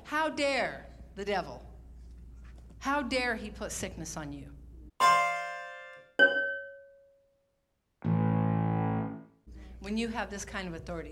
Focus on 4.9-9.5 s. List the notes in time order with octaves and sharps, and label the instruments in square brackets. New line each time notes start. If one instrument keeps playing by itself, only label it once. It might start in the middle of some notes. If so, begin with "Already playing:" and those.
[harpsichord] C5 D5 F5 [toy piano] C6
[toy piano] C#5
[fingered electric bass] A1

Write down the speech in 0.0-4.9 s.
How dare the devil? How dare he put sickness on you